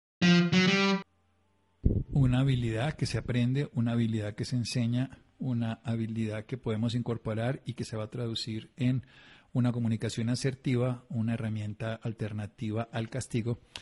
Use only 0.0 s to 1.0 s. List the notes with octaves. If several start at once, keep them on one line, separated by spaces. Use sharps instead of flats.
F3
F#3
G3